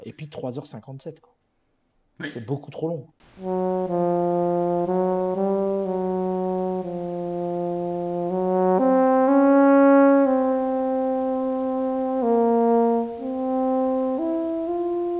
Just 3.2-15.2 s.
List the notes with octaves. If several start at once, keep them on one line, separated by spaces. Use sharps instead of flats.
F#3
F3
F#3
G3
F#3
F3
F#3
C4
C#4
C4
A#3
C4
E4
F4